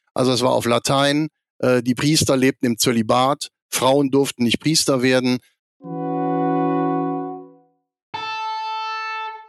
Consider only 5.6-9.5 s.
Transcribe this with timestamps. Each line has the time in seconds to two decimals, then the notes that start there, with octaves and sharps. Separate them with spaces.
5.82 E3 C#4 F#4 B4
8.14 A4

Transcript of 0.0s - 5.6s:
Also es war auf Latein, äh, die Priester lebten im Zölibat, Frauen durften nicht Priester werden.